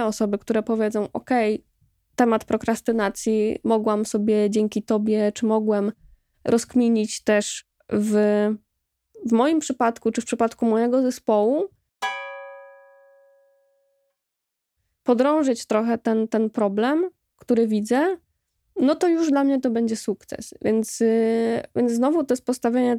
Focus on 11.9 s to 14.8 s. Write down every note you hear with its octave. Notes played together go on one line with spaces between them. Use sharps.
C#5 G5 B5 D#6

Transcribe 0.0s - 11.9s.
osoby, które powiedzą: OK, temat prokrastynacji mogłam sobie dzięki tobie, czy mogłem rozkminić też w, w moim przypadku, czy w przypadku mojego zespołu,